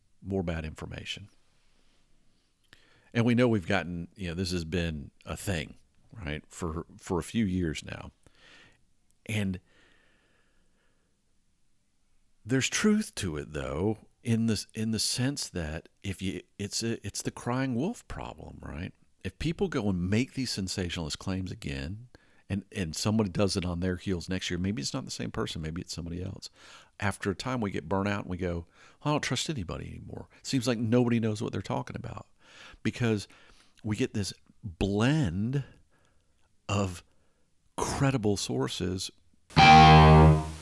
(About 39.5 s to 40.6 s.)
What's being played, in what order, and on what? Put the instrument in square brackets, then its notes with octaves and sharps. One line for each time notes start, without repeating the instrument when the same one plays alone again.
[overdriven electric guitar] D#2 G5